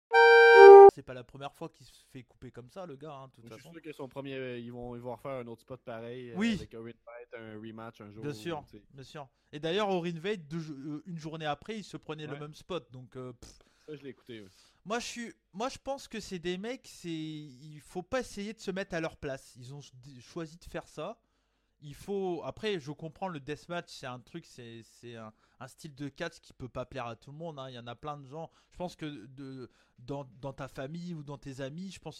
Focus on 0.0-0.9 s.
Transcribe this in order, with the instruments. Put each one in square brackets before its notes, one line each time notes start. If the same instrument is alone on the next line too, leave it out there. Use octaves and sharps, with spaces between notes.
[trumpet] A#4 [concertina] G5
[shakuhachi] G4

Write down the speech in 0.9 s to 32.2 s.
c'est pas la première fois qu'il se fait couper comme ça le gars, hein, toute Je suis sûr que son premier. Ils vont, ils vont refaire un autre spot pareil. euh, Oui. Avec un rematch un jour. Bien sûr, tu sais. bien sûr. Et d'ailleurs au Rinvade, deux euh, une journée après, il se prenait le même spot, donc euh, Ça, je l'ai écouté. oui. Moi je suis, moi je pense que c'est des mecs, c'est, il faut pas essayer de se mettre à leur place. Ils ont choisi de faire ça. Il faut, après je comprends le deathmatch, c'est un truc, c'est, c'est un, un style de catch qui peut pas plaire à tout le monde. hein. Il y en a plein de gens. Je pense que de, dans, dans ta famille ou dans tes amis, je pense que